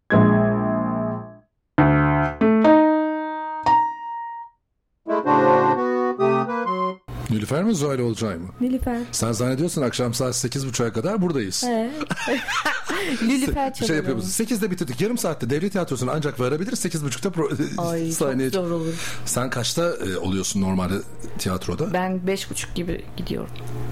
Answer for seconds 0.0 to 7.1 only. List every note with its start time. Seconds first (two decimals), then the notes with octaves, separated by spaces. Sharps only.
0.10 A#1 G#3 G#6
1.78 D2
2.41 A3
2.64 D#4
3.66 A#5
5.08 G#3 A3 E4
5.25 A2 C#3 D4 F#4 C5
5.75 B3 F#4
6.19 C3 A3 G4 D#6
6.47 A#3 B4
6.66 F#3 C6